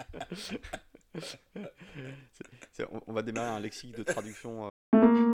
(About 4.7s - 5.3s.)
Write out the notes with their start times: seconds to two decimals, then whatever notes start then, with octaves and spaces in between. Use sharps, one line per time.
4.93 A3
5.02 A#3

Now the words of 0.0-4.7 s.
on, va démarrer un lexique de traduction.